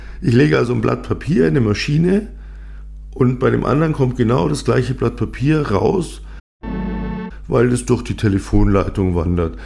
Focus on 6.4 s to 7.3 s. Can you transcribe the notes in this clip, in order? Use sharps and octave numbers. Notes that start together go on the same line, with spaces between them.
G#1 F#3 A3